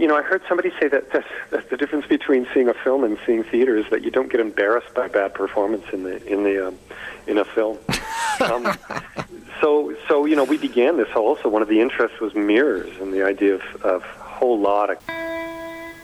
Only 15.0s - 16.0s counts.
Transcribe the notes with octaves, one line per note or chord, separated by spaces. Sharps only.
E4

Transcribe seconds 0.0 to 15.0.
You know, I heard somebody say that, that, that the difference between seeing a film and seeing theater is that you don't get embarrassed by bad performance in the in the um, in a film. um, so, so you know, we began this also. One of the interests was mirrors and the idea of, of a whole lot of